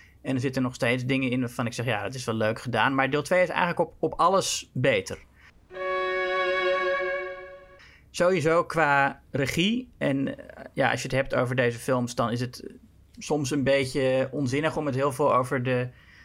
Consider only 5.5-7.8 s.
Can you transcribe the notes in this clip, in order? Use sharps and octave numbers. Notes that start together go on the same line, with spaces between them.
F#4 C#5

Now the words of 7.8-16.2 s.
Sowieso qua regie. En eh, ja, als je het hebt over deze films, dan is het soms een beetje onzinnig om het heel veel over de